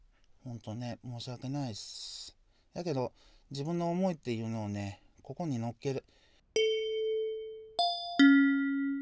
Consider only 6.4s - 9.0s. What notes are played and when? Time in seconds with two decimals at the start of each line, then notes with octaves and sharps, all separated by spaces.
6.56 A4
7.79 F5
8.19 C#4